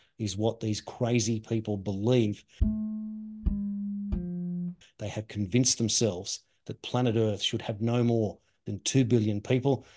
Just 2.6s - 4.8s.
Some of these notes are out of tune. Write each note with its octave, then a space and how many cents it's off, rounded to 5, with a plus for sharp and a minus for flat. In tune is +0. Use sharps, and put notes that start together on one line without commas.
A3 -35
G#3 -45
F3 +15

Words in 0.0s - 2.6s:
is what these crazy people believe.